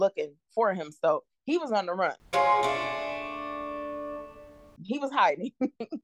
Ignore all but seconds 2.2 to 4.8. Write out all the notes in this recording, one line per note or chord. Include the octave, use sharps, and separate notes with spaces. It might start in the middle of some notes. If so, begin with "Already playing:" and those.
G#3 F4 C#5
A3 D4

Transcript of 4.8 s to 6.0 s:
He was hiding.